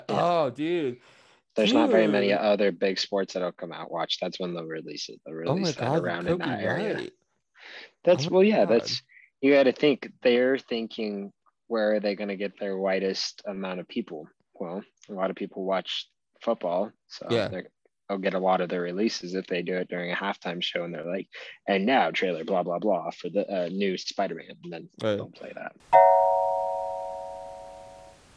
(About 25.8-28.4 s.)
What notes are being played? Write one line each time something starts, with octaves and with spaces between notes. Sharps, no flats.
C#5 E5 F#5 A#5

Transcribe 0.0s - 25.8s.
Yeah. Oh, dude. There's not very many other big sports that'll come out. Watch, that's when they'll release it. They'll Oh release that god, around in that area. right. That's Oh well, yeah. God. That's you got to think. They're thinking, where are they going to get their widest amount of people? Well, a lot of people watch football, so Yeah. they'll get a lot of their releases if they do it during a halftime show, and they're like, and now trailer blah blah blah for the uh, new Spider-Man, and then Right. they'll play that.